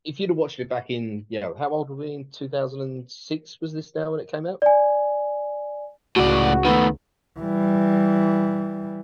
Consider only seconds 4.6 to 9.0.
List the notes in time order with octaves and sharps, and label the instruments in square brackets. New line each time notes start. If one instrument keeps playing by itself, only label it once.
[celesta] D5 G#5
[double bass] C#2 [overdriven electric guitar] A2 D5 [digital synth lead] F#4
[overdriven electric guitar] D#3 A3 [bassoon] B3
[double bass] E3 G3